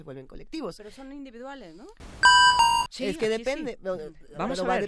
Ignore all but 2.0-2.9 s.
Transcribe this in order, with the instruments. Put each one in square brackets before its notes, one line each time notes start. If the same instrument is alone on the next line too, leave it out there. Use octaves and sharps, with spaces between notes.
[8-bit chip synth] B5 G6
A#5